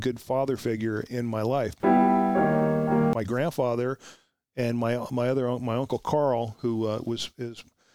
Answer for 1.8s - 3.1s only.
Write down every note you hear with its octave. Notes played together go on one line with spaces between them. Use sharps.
G3 B3 E4 G4
D#3 A#3 D#4 G4 C#5
D#3 G3 A#3